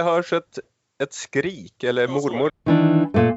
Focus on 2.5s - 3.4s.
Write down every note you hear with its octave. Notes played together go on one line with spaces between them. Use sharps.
D#3 E3 D4
A#2 A3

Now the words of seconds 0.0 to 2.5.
hörs ett, ett skrik, eller ja, mormor